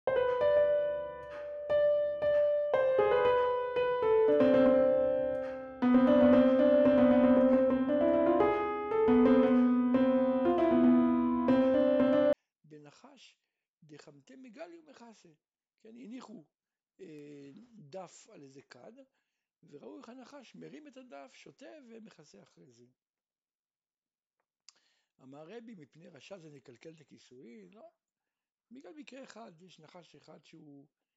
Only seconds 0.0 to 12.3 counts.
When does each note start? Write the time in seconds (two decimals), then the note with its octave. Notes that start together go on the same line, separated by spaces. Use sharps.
0.07 C5
0.16 B4
0.41 D5
0.57 D5
1.70 D5
2.22 D5
2.74 C5
2.98 G#4
3.11 B4
3.25 B4
3.76 B4
4.02 A4
4.28 D4
4.40 C4
4.54 C4
4.66 C4
5.82 B3
5.94 C4
6.07 D4
6.21 B3
6.33 C4
6.59 D4
6.85 C4
6.98 B3
7.11 B3
7.23 C4
7.37 C4
7.53 C4
7.70 C4
7.89 D4
8.01 E4
8.13 E4
8.26 F4
8.40 G#4
8.91 A4
9.08 B3
9.25 C4
9.43 B3
9.94 C4
10.45 F4
10.58 E4
10.71 B3
10.84 B3
11.48 C4
11.74 D4
12.00 C4
12.13 D4